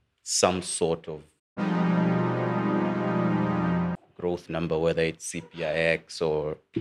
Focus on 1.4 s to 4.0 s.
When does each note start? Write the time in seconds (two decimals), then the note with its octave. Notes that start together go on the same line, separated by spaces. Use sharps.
1.57 F2 B2 F3 G3 G#3 D#4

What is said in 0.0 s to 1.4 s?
some sort of